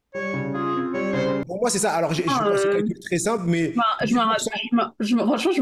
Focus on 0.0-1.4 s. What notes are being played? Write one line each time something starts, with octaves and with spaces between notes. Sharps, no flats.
G3 C#5
C#3
F4 G#4
C4
G3 C#5
C#3 C5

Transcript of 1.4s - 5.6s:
Pour moi c'est ça. Alors j'ai ah, un calcul très simple, mais bah, je me rappelle, je franchement je